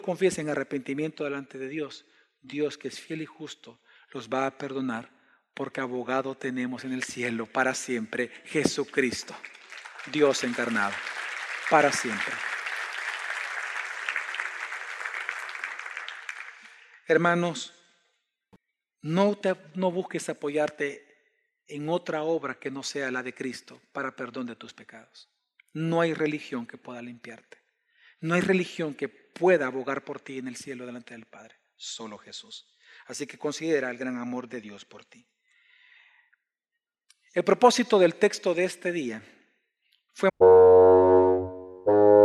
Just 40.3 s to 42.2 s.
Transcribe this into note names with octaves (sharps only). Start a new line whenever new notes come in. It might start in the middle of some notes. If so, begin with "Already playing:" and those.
F#2
G#2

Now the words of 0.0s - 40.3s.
confieses en arrepentimiento delante de Dios, Dios que es fiel y justo, los va a perdonar porque abogado tenemos en el cielo para siempre, Jesucristo, Dios encarnado, para siempre. Hermanos, no, te, no busques apoyarte en otra obra que no sea la de Cristo para perdón de tus pecados. No hay religión que pueda limpiarte. No hay religión que pueda abogar por ti en el cielo delante del Padre. Solo Jesús. Así que considera el gran amor de Dios por ti. El propósito del texto de este día fue